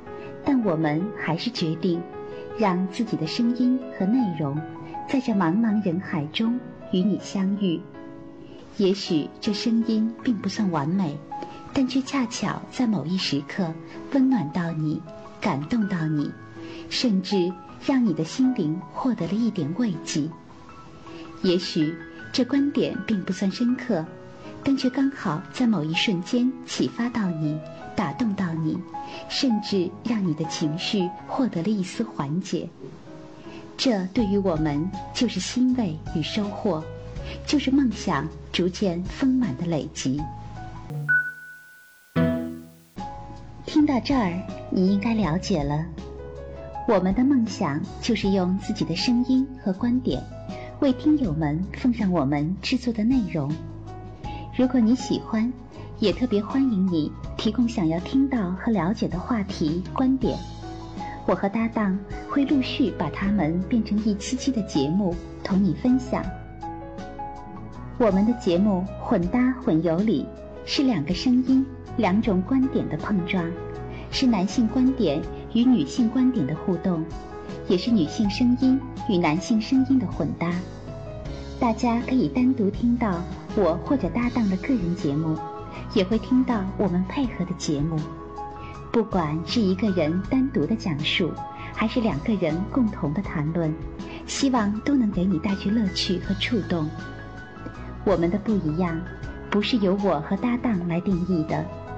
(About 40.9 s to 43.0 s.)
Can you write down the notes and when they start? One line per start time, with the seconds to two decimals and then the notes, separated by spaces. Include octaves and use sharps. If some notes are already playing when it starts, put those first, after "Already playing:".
Already playing: D3 A#3
41.09 F#6
42.16 F#2 E3 B3 E4